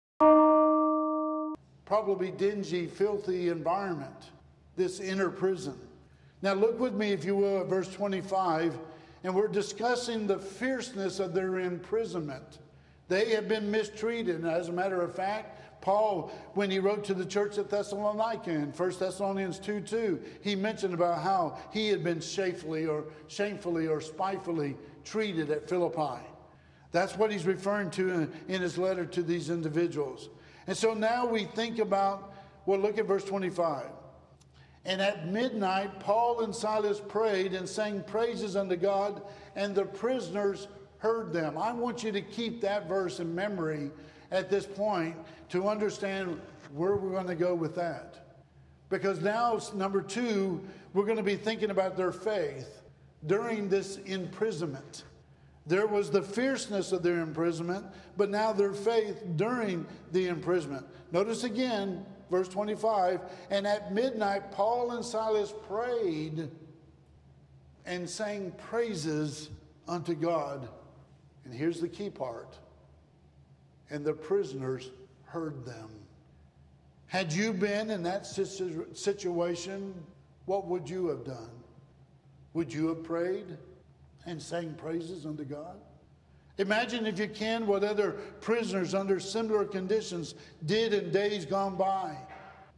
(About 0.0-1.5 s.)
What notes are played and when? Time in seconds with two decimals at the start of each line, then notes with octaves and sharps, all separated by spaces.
0.20 D#4 D#5 A#5 D6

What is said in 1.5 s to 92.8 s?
probably dingy, filthy environment, this inner prison. Now, look with me, if you will, at verse 25, and we're discussing the fierceness of their imprisonment. They have been mistreated. As a matter of fact, Paul, when he wrote to the church at Thessalonica in 1 Thessalonians 2 2, he mentioned about how he had been shamefully or shamefully or spitefully treated at Philippi. That's what he's referring to in, in his letter to these individuals. And so now we think about, well, look at verse 25. And at midnight, Paul and Silas prayed and sang praises unto God, and the prisoners heard them. I want you to keep that verse in memory at this point to understand where we're going to go with that. Because now, number two, we're going to be thinking about their faith during this imprisonment. There was the fierceness of their imprisonment, but now their faith during the imprisonment. Notice again, verse 25, and at midnight, Paul and Silas prayed and sang praises unto God and here's the key part and the prisoners heard them. Had you been in that situation, what would you have done? Would you have prayed and sang praises unto God? Imagine, if you can, what other prisoners under similar conditions did in days gone by.